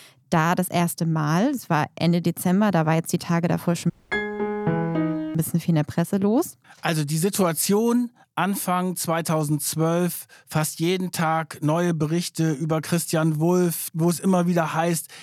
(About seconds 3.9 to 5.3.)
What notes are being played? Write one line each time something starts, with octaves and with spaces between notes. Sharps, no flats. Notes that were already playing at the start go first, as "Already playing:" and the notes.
G#3 G#6 C7
G#3
E3
D#4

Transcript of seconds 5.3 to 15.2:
ein bisschen viel in der Presse los. Also die Situation Anfang 2012 fast jeden Tag neue Berichte über Christian Wulff, wo es immer wieder heißt,